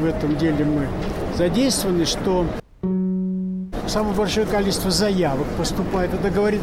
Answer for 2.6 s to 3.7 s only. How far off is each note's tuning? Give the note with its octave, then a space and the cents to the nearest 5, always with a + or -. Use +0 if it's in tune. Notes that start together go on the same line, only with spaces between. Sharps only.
F#3 +15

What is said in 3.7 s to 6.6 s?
самое большое количество заявок поступает. Это говорит